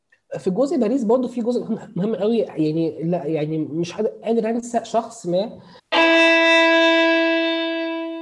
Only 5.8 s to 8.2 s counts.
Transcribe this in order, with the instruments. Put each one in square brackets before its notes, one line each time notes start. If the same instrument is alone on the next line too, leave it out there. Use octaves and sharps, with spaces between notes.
[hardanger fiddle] E4